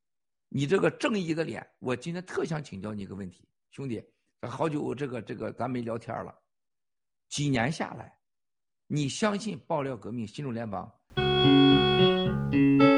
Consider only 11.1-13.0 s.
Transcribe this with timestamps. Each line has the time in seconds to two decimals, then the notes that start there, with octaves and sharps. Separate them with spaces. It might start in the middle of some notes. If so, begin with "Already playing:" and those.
11.17 C#2 F#4
11.44 C#3
11.71 C#2
11.99 F#3
12.26 C#2
12.53 C#3
12.80 C#4 A4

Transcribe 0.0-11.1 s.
你这个正义的脸，我今天特想请教你一个问题，兄弟，好久这个这个咱没聊天了。几年下来，你相信爆料革命、新中联邦